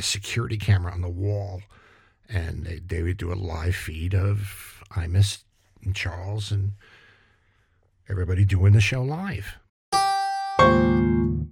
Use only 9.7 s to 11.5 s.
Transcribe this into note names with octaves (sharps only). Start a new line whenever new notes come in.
G4
D#2 A2 C#3 G#3 A#3 F4 C5 C#6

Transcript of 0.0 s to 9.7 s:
a security camera on the wall, and they they would do a live feed of Imus and Charles and everybody doing the show live.